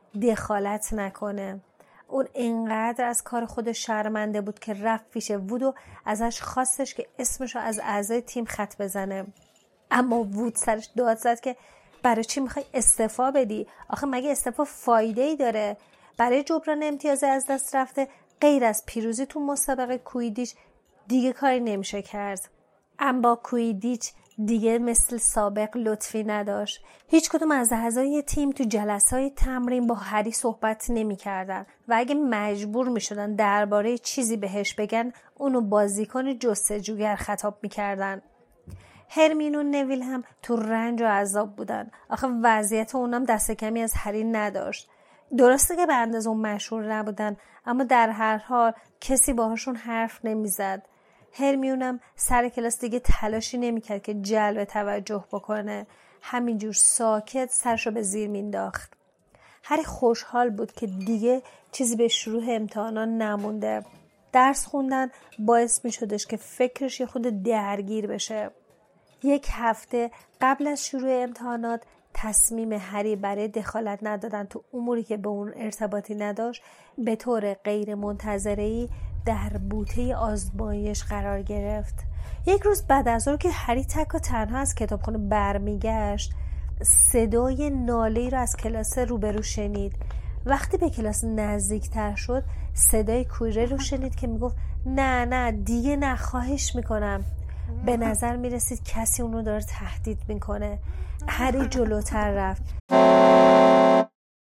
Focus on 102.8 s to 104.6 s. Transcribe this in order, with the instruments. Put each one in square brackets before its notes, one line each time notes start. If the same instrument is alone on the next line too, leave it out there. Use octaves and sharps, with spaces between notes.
[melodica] F#3 A3 C4